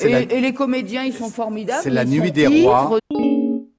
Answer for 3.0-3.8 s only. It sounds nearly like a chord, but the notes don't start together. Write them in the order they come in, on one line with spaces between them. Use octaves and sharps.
D4 G#4 A#3 C#4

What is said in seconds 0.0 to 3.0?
Et, et, les comédiens, ils sont formidables. C'est la nuit des rois.